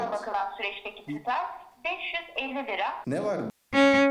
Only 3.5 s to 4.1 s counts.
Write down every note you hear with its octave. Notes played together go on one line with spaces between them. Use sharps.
C#4